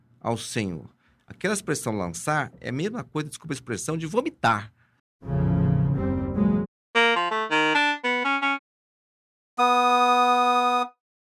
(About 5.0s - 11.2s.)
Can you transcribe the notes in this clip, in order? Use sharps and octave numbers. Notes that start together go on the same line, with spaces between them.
G#1 E2 A2 C#3 F3
F#1 D#2 G3 C4
B2 E3 F#3 G#3 A#3
A#3
F3
A3
D#3
D4
B3
C#4
C#4
B3 D#6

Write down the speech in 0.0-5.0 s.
ao Senhor Aquela expressão lançar é a mesma coisa, desculpa a expressão, de vomitar.